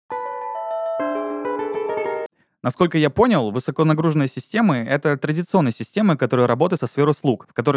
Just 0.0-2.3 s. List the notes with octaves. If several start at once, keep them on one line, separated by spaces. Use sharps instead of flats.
B4 A5
C#5
A5
E5
E5
E5
D4 C5
G#4
D4
G#4 B4
G#4 A4
G#4 A4
A#4 D#5
A4
G4 A#4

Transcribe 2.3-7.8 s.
Насколько я понял, высоконагруженные системы— это традиционные системы, которые работают со сферой услуг, в которой